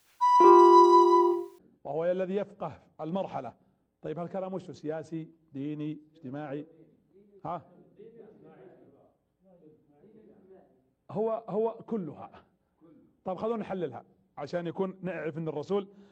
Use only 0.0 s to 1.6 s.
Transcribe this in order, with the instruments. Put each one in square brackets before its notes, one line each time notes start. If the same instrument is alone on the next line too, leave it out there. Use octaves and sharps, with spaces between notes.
[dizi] B5
[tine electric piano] F4 G4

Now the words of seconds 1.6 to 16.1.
وهو الذي يفقه المرحلة. طيب هالكلام وش؟ سياسي ديني اجتماعي؟ ها؟ هو هو كلها. طيب خلونا نحللها عشان يكون نعرف إن الرسول